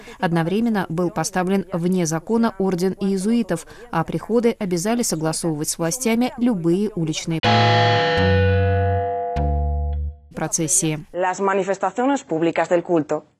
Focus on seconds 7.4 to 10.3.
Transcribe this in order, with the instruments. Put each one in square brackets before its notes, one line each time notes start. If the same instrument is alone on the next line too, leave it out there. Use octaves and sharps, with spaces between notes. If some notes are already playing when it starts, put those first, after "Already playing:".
[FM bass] A2 [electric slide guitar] B4 F5 G#5
[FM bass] F#2
D2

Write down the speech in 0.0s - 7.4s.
Одновременно был поставлен вне закона орден иезуитов, а приходы обязали согласовывать с властями любые уличные